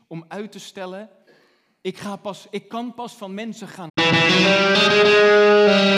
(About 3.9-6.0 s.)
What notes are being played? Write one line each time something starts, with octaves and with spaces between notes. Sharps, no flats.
E3
E3
F#3
G3
G#3
G#3
G#3
G3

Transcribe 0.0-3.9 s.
om uit te stellen, ik, ga pas, ik kan pas van mensen gaan